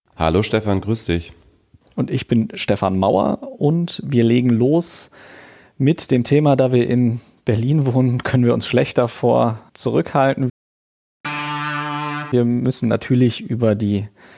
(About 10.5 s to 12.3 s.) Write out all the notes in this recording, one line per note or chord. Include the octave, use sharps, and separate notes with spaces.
D3